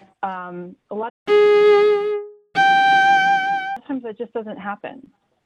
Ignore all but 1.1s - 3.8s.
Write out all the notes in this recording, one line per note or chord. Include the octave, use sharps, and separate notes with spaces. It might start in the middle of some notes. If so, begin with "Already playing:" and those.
G#4
G5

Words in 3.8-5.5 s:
of times that just doesn't happen